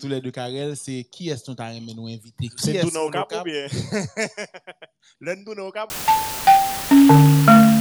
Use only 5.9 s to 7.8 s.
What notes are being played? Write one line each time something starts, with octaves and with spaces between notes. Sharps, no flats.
A5
G5
C#4
D3
A3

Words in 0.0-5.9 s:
tous les deux, Karel, c'est qui est-ce que tu nous invité? Qui C'est est-ce tourner au qu'on cap ou bien? L'un tourner au cap